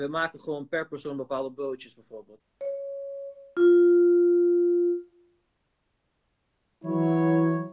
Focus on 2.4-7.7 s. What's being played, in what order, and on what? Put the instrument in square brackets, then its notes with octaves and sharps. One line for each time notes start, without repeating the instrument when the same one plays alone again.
[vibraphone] C#5
F4
[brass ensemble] E3 F#3 E4 C#5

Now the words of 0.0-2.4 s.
We maken gewoon per persoon bepaalde broodjes bijvoorbeeld.